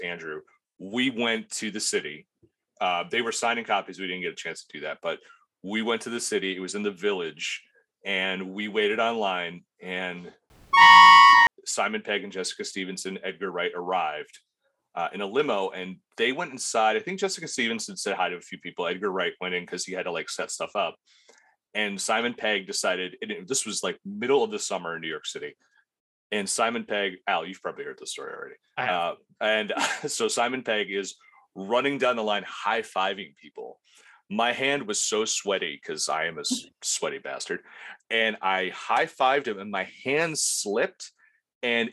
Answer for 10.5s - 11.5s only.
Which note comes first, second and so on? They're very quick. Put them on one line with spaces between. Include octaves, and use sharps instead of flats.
C#6 A#5 B5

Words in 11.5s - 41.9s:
Simon Pegg and Jessica Stevenson, Edgar Wright arrived uh, in a limo, and they went inside. I think Jessica Stevenson said hi to a few people. Edgar Wright went in because he had to like set stuff up. And Simon Pegg decided, this was like middle of the summer in New York City. And Simon Pegg, Al, you've probably heard this story already. I have. Uh, and so Simon Pegg is running down the line, high fiving people. My hand was so sweaty because I am a sweaty bastard. And I high fived him, and my hand slipped. And